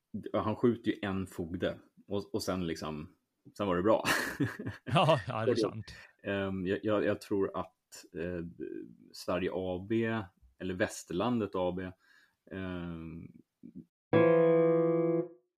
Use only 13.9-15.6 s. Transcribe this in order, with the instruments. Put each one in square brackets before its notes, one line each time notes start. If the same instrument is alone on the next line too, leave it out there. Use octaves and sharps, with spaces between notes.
[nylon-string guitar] E3 F3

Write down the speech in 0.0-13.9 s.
han skjuter ju en fogde och, och sen liksom, sen var det bra. ja, ja, det är sant. Um, jag, jag, jag, tror att uh, Sverige AB, eller Västerlandet AB, um,